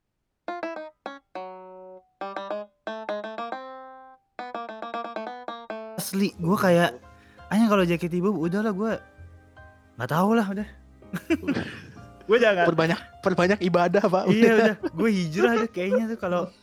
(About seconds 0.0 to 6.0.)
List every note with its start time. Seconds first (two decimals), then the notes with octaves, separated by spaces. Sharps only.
0.48 F4
0.63 E4
0.76 D#4
1.06 C#4
1.35 F#3
2.21 G3
2.36 G3
2.50 G#3
2.87 A3
3.09 G#3
3.24 A3
3.38 A#3
3.52 C4
4.39 B3
4.54 A#3
4.69 A3
4.82 A#3
4.94 A#3
5.04 A#3
5.16 A3
5.27 B3
5.48 A#3
5.70 A3